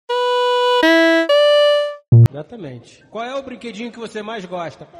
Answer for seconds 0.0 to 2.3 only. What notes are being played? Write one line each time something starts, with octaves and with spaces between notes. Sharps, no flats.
B4
E4
D5
A#2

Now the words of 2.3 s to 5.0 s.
Exatamente. Qual é o brinquedinho que você mais gosta?